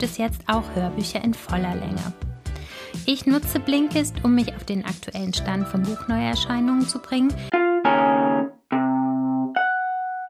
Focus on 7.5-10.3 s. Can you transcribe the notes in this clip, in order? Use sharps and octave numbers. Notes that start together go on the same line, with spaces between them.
F4
D#2 C#3 C#4 A#4 G#5
C3
F#5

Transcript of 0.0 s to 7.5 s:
es jetzt auch Hörbücher in voller Länge. Ich nutze Blinkist, um mich auf den aktuellen Stand von Buchneuerscheinungen zu bringen,